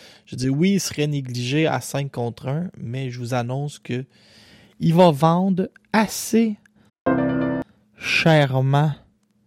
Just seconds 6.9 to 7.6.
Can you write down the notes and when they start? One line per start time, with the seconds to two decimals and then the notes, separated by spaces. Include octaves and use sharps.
7.06 C2 C3 E3 C5
7.18 D5
7.29 D5
7.41 D5